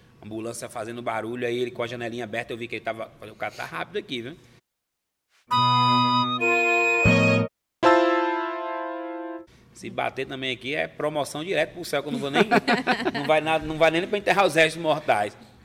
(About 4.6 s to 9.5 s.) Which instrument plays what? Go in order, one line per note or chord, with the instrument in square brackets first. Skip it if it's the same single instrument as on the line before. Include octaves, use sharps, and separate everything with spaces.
[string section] B2 [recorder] B5 [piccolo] D#6
[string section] F4 [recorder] A#4 [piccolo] D#7
[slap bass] A2 F3 B3 [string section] C#5 D#5
[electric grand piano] E4 F4 C5 A5 E6 A6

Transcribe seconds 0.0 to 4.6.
ambulância fazendo barulho, aí ele com a janelinha aberta, eu vi que ele tava. Falei, o cara tá rápido aqui, viu?